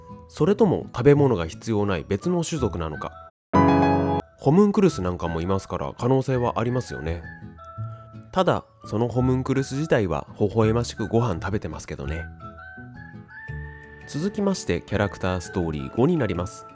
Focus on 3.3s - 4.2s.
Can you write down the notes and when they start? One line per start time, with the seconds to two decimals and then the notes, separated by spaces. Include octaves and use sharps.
3.54 F#2 C#3 E3 B5
3.68 G#5
3.82 G#5